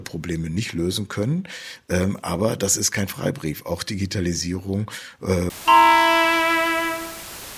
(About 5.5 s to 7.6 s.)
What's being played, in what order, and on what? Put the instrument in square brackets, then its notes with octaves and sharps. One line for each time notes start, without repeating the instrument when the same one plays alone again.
[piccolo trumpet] E4 [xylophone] A#5 C6